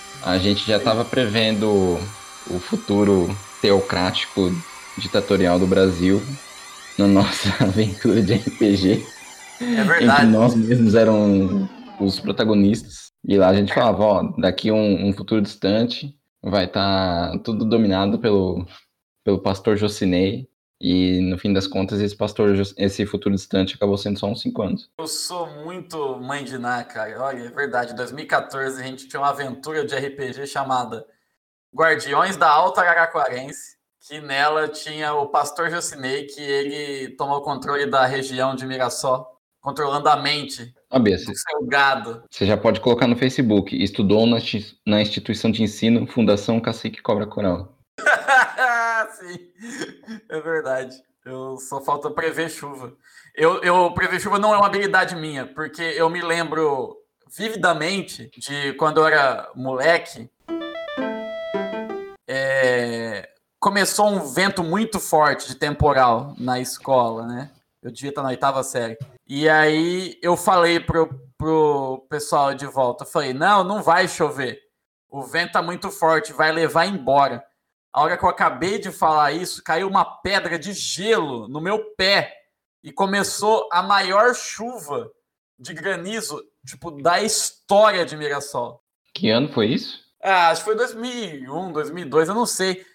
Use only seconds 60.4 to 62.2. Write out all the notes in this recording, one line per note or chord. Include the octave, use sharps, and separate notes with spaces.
E4
D5
E5
D5
C4
A3 E5
G3
A3
G4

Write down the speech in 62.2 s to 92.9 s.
é, começou um vento muito forte de temporal na escola, né? Eu devia estar na oitava série. E aí eu falei pro, pro pessoal de volta, falei, não, não vai chover. O vento tá muito forte, vai levar embora. A hora que eu acabei de falar isso, caiu uma pedra de gelo no meu pé e começou a maior chuva de granizo, tipo, da história de Mirassol. Que ano foi isso? Ah, acho que foi 2001, 2002, eu não sei.